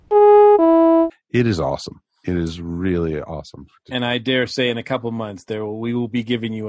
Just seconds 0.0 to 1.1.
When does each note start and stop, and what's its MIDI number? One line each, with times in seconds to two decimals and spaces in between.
0.12 0.56 68
0.59 1.03 64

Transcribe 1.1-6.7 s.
It is awesome. It is really awesome. And I dare say, in a couple months, there will, we will be giving you